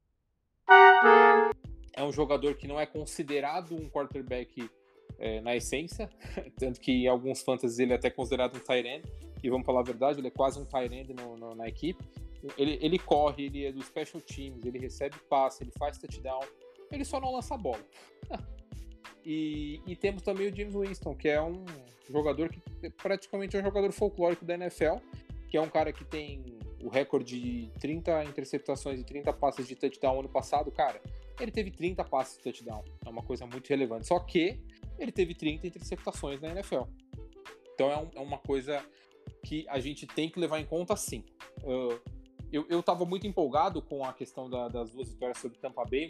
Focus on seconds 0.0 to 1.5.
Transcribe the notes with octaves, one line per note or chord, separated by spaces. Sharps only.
G4 F#5 A#5
A#3 G#4 A4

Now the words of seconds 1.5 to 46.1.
é um jogador que não é considerado um quarterback é, na essência, tanto que em alguns fantasies ele é até considerado um tight e vamos falar a verdade, ele é quase um tight na equipe. Ele, ele corre, ele é do special teams, ele recebe passe, ele faz touchdown, ele só não lança a bola. e, e, temos também o James Winston, que é um jogador que praticamente é um jogador folclórico da NFL, que é um cara que tem o recorde de 30 interceptações e 30 passes de touchdown ano passado, cara. Ele teve 30 passes de touchdown, é uma coisa muito relevante. Só que ele teve 30 interceptações na NFL. Então é, um, é uma coisa que a gente tem que levar em conta sim. Uh, eu, eu tava muito empolgado com a questão da, das duas vitórias sobre Tampa Bay,